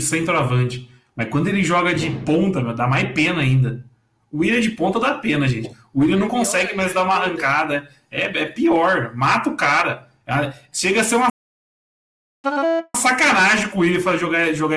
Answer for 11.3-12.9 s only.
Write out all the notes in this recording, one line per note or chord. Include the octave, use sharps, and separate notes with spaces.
C#4
D4
C#4
E4